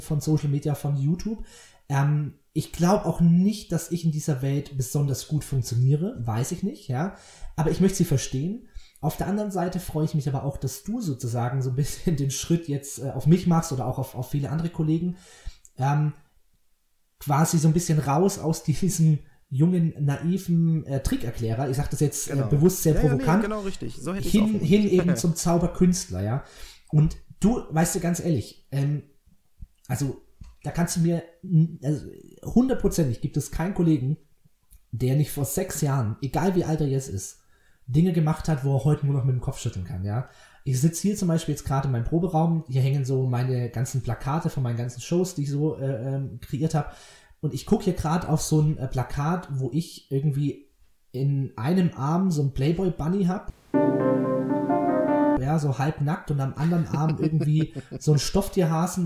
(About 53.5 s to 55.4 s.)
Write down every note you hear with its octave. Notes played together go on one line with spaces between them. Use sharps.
C3 D#3 G3 D4
C4
C4
D4
D4 F4
C4 D#4
D4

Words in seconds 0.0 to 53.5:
von Social Media, von YouTube. Ähm, ich glaube auch nicht, dass ich in dieser Welt besonders gut funktioniere, weiß ich nicht, ja. Aber ich möchte sie verstehen. Auf der anderen Seite freue ich mich aber auch, dass du sozusagen so ein bisschen den Schritt jetzt äh, auf mich machst oder auch auf, auf viele andere Kollegen. Ähm, quasi so ein bisschen raus aus diesem jungen, naiven äh, Trickerklärer, ich sage das jetzt äh, genau. äh, bewusst sehr ja, provokant, ja, nee, genau richtig. So hätte hin, hin eben zum Zauberkünstler, ja. Und du, weißt du, ganz ehrlich, ähm, also da kannst du mir, also hundertprozentig gibt es keinen Kollegen, der nicht vor sechs Jahren, egal wie alt er jetzt ist, Dinge gemacht hat, wo er heute nur noch mit dem Kopf schütteln kann, ja. Ich sitze hier zum Beispiel jetzt gerade in meinem Proberaum, hier hängen so meine ganzen Plakate von meinen ganzen Shows, die ich so äh, ähm, kreiert habe. Und ich gucke hier gerade auf so ein äh, Plakat, wo ich irgendwie in einem Arm so ein Playboy Bunny hab,